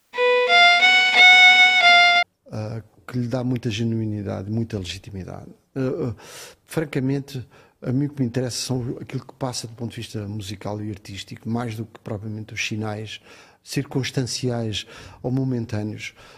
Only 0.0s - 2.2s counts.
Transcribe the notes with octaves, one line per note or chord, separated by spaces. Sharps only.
B4
F5
F#5
F#5
F5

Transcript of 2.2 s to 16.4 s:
ah, que lhe dá muita genuinidade, muita legitimidade. Ah, francamente, a mim o que me interessa são aquilo que passa do ponto de vista musical e artístico, mais do que propriamente os sinais circunstanciais ou momentâneos.